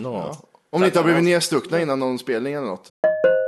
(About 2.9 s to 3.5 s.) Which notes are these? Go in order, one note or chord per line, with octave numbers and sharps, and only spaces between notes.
D#5
C5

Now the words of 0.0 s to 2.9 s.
Nå. Om ni inte har blivit nedstuckna innan någon spelning eller något.